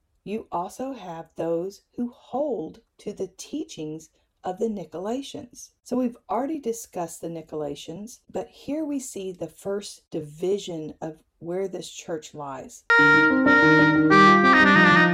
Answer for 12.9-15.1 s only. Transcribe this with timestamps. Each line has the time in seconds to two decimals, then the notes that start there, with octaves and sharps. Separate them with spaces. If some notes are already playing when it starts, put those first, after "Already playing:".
Already playing: A#4
12.98 D3
13.14 D#4
13.30 C4
13.46 D4 A#4
13.62 D#3
13.79 D4
13.95 D#3
14.11 G3 G4
14.26 F4
14.43 C4 G4
14.54 D#4
14.60 G3
14.65 D4
14.76 F3 D#4
14.86 D4
14.91 F3 D#4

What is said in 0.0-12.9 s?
you also have those who hold to the teachings of the Nicolaitans. So we've already discussed the Nicolaitans, but here we see the first division of where this church lies.